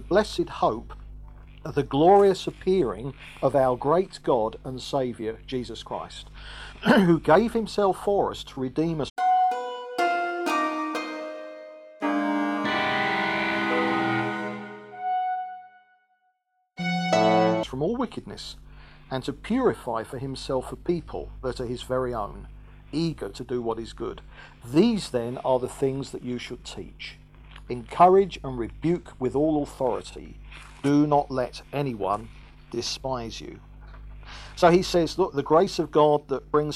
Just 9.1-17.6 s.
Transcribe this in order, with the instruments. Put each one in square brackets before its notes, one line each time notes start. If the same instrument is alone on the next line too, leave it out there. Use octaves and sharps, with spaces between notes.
[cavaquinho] F#5 C6
B4
F4 C5
D#4 D#5 A#5 D6
C5 D#5
[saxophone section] G#3 [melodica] A#3 D#4 [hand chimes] D4
[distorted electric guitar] E4 G4 [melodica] F#5 A#5 [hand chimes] A6
[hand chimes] B4 D#6
[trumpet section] F#5
[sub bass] F3 [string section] F#5
[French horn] A2 [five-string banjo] E5